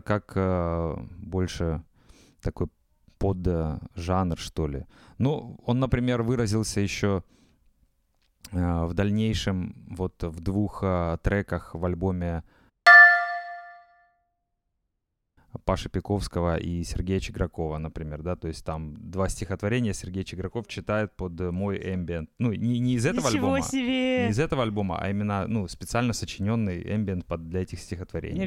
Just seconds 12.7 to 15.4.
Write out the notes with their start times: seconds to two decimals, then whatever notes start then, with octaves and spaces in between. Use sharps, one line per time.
12.86 F5 D6 F6 A6 B6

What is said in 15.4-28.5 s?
Паши Пиковского и Сергея Чигракова, например, да, то есть там два стихотворения Сергей Чиграков читает под э, мой эмбиент. Ну, не, не из этого Ничего альбома, себе! не из этого альбома, а именно, ну, специально сочиненный эмбиент под, для этих У меня стихотворений.